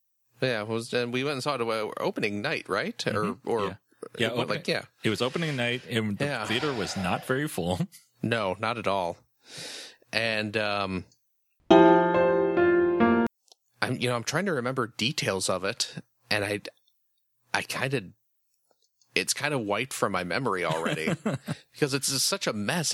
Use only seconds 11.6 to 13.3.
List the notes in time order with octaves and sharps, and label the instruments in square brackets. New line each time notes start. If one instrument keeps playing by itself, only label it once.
[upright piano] F3 [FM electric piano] E4 G4
[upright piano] C5
F4
A#3